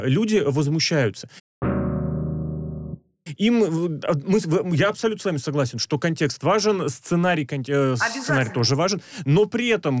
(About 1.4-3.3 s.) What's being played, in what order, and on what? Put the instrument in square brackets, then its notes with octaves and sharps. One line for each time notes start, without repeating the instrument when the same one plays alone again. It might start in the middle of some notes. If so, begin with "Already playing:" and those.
[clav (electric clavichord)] D#2 C3 D#3 F#3 G3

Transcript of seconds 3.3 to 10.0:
Им, э, мы, я абсолютно с вами согласен, что контекст важен, сценарий, кон- э, сценарий тоже важен, но при этом